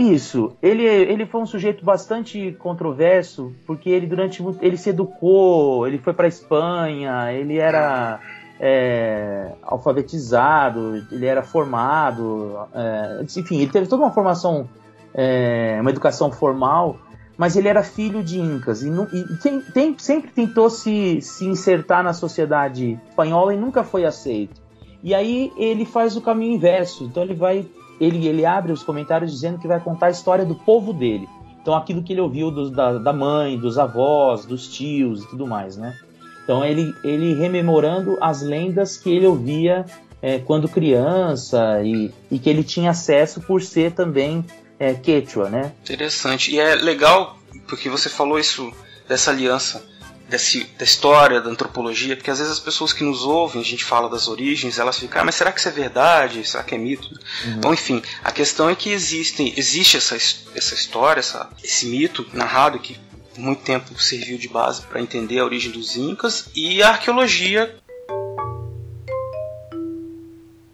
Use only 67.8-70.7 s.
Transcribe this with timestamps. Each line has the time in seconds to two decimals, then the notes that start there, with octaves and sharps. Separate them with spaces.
67.89 B4
68.09 A2 G4 D5 A5
68.38 F2 A#2
69.08 C5 C6
69.33 D#5
69.72 E4